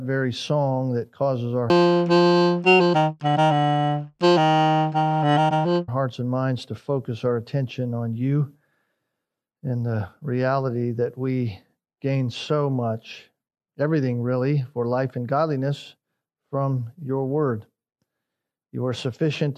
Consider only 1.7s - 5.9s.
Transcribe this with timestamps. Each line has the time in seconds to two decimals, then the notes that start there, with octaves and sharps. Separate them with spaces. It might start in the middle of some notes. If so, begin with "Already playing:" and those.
Already playing: F3
2.09 F3
2.66 F#3
2.80 F3
2.95 D#3
3.23 D3
3.37 D#3
3.51 D3
4.22 F3
4.37 D#3
4.94 D#3
5.23 D3
5.37 D#3
5.50 D#3
5.65 F3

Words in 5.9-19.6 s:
hearts and minds to focus our attention on you and the reality that we gain so much, everything really, for life and godliness from your word. You are sufficient